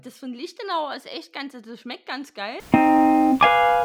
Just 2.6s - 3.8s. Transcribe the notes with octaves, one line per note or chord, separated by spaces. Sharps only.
C4 D#4
B4 F5 G#5 D6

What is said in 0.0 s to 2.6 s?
das von Lichtenauer ist echt ganz, das schmeckt ganz geil.